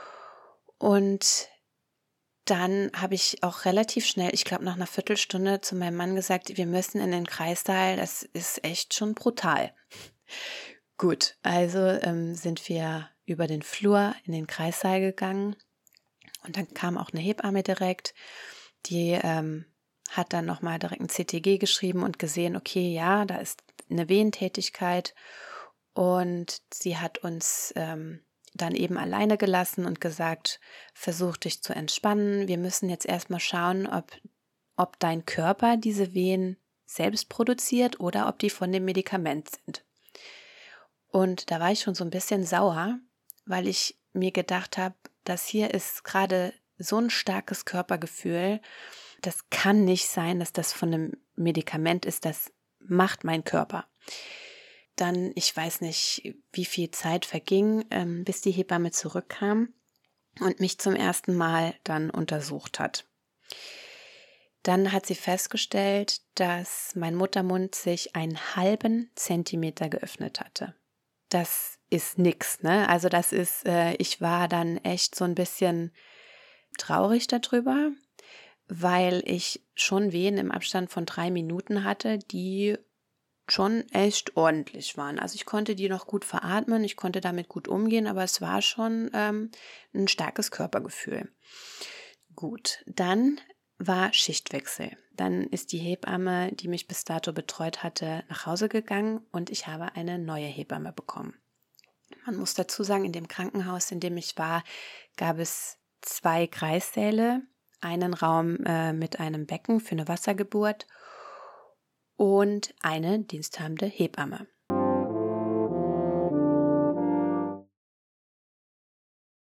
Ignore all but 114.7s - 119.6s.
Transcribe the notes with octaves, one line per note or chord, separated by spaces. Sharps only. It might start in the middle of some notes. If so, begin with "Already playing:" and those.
Already playing: G2 F3 C4
A2 F3 A3 E4
E2 C3 F3
F2 D3 G3 D4
G2 F3 A#3 D4